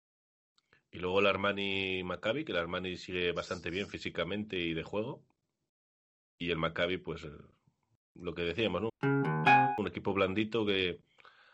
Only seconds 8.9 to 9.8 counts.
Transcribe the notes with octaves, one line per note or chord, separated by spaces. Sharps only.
C#3
D#2
C3 F#5 G#5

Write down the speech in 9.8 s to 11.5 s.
Un equipo blandito que